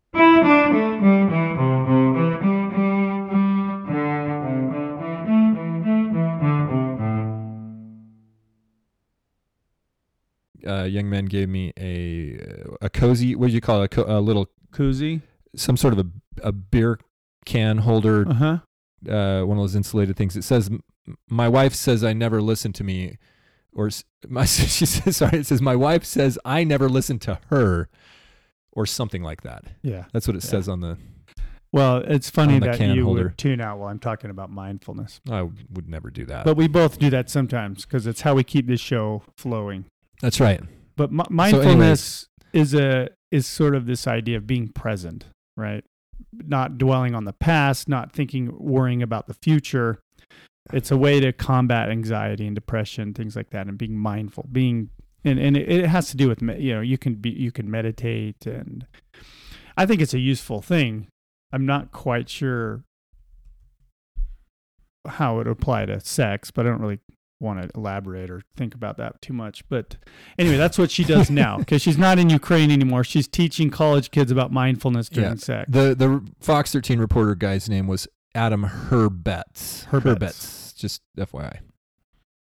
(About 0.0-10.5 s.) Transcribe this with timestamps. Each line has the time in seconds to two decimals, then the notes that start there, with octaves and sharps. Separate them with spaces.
0.16 E4
0.44 D4
0.73 A3
1.02 G3
1.29 E3
1.58 C3
1.87 C3
2.14 E3
2.43 G3
2.71 G3
3.28 G3
3.86 D3
4.42 C3
4.70 D3
4.99 E3
5.27 A3
5.56 E3
5.85 A3
6.13 E3
6.41 D3
6.69 C3
6.97 A2